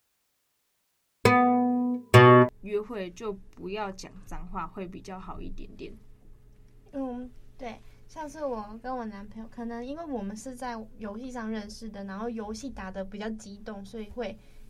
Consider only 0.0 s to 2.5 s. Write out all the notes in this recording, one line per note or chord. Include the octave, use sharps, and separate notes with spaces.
B3
B2